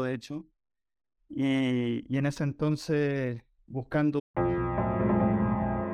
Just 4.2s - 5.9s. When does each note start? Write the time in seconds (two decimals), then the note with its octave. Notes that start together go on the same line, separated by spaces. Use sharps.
4.37 B1 F2
4.58 B1
4.77 F#2 A2
4.99 B1 G#2
5.09 F#2
5.20 F2 A2
5.41 B1
5.61 B1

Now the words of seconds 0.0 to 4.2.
de hecho, y en ese entonces buscando